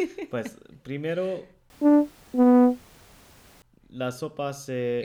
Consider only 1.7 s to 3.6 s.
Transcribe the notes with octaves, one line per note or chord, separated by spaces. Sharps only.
D4
B3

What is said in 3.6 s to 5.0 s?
la sopa se...